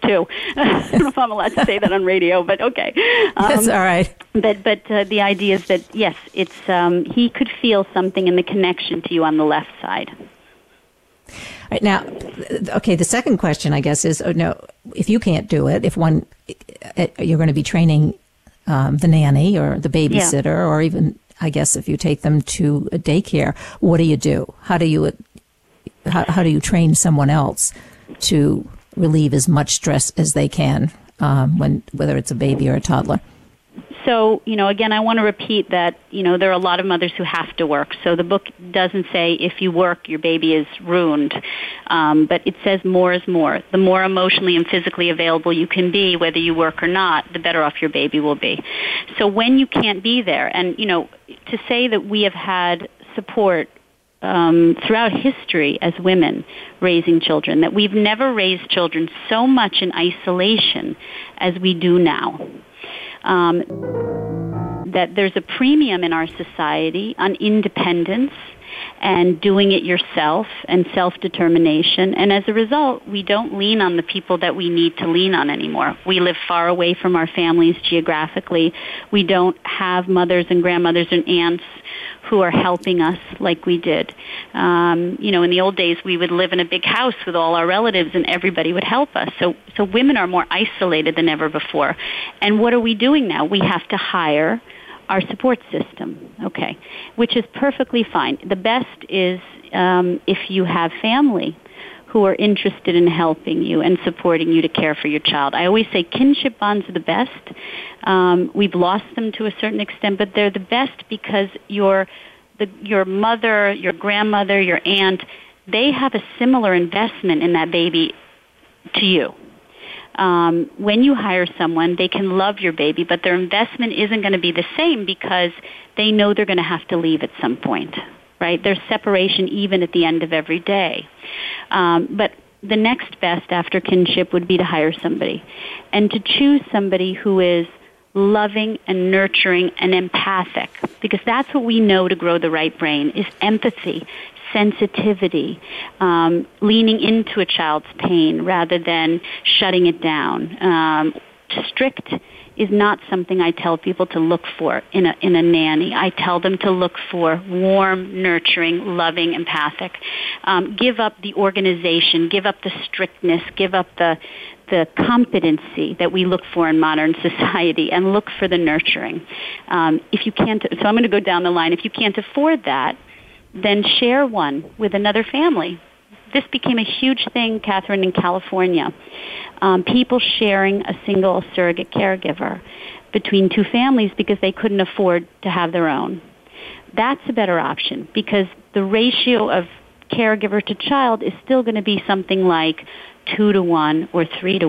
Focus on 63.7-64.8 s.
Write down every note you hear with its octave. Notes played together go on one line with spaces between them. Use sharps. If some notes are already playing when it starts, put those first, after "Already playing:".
Already playing: A1 E3 G3 C#5
A2 B4
A#4
A1
E3
A#1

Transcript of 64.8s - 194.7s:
that there's a premium in our society on independence and doing it yourself and self-determination. And as a result, we don't lean on the people that we need to lean on anymore. We live far away from our families geographically. We don't have mothers and grandmothers and aunts who are helping us like we did. Um, you know, in the old days, we would live in a big house with all our relatives, and everybody would help us. So, so women are more isolated than ever before. And what are we doing now? We have to hire our support system, okay, which is perfectly fine. The best is um, if you have family who are interested in helping you and supporting you to care for your child. I always say kinship bonds are the best. Um, we've lost them to a certain extent, but they're the best because your the, your mother, your grandmother, your aunt, they have a similar investment in that baby to you um, when you hire someone, they can love your baby, but their investment isn't going to be the same because they know they're going to have to leave at some point, right? There's separation even at the end of every day. Um, but the next best after kinship would be to hire somebody and to choose somebody who is loving and nurturing and empathic because that's what we know to grow the right brain is empathy sensitivity, um, leaning into a child's pain rather than shutting it down. Um, strict is not something I tell people to look for in a in a nanny. I tell them to look for warm, nurturing, loving, empathic. Um, give up the organization, give up the strictness, give up the the competency that we look for in modern society, and look for the nurturing. Um, if you can't, so I'm going to go down the line. If you can't afford that, then share one with another family. This became a huge thing, Kathryn, in California. Um, people sharing a single surrogate caregiver between two families because they couldn't afford to have their own. That's a better option because the ratio of caregiver to child is still going to be something like two to one or three to